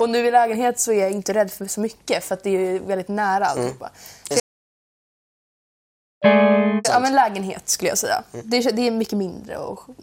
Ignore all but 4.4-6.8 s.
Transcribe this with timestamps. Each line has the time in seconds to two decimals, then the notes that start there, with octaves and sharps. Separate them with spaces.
6.24 G#3 A3 G#4 D5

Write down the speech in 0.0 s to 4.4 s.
Och nu i lägenhet så är jag inte rädd för så mycket för att det är väldigt nära alltihopa. Mm.